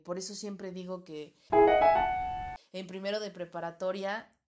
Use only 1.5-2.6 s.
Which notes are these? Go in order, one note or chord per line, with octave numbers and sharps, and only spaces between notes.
E4 G#4
D#5 F#5
E5 G#5
F#5 A5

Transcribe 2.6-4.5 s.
en primero de preparatoria